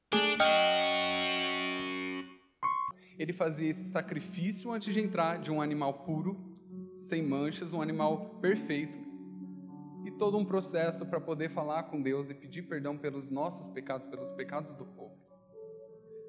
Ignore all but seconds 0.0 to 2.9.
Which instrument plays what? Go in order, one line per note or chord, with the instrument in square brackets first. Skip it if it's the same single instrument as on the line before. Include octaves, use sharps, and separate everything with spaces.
[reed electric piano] A3 G#4 [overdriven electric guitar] D4
[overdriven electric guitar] C#4 F#4 [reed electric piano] D#5 G5 F6
[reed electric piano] C6 C#6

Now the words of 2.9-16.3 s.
Ele fazia esse sacrifício antes de entrar de um animal puro, sem manchas, um animal perfeito. E todo um processo para poder falar com Deus e pedir perdão pelos nossos pecados, pelos pecados do povo.